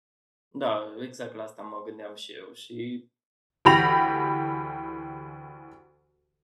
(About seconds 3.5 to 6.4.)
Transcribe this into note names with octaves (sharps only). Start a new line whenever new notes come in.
D2 E3 G4 B5 A#6 F7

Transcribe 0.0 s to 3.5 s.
Da, exact la asta mă gândeam și eu și